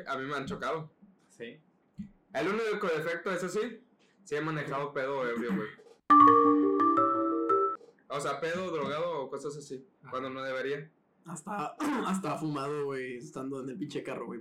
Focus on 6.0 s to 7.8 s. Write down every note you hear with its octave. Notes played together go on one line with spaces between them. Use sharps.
D4 D6
C#6
A#4 D6
D4
G4
E4 D6
C#5 E6
E4
A#4
G4 E6